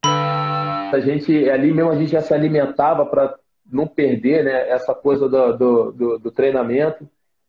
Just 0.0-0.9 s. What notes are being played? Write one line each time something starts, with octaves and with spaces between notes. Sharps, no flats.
G2 D3 G3 B4 B5 E6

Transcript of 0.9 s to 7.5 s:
a gente ali mesmo a gente já se alimentava para não perder né, essa coisa do, do, do, do, treinamento.